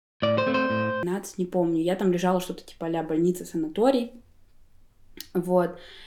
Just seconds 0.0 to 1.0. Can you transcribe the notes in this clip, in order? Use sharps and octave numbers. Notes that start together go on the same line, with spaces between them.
A2 D5
C5
A3 C4
C5
A2